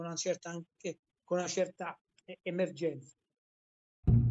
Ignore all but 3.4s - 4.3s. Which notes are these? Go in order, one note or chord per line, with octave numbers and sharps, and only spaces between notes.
A#2